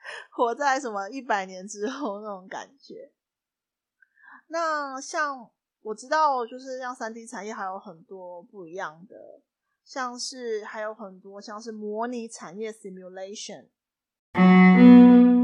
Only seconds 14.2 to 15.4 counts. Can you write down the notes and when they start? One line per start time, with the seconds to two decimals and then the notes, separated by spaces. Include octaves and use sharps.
14.34 F#3
14.75 B3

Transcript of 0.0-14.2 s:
活在什么一百年之后那种感觉。那像我知道，就是像三 D 产业还有很多不一样的，像是还有很多像是模拟产业 simulation。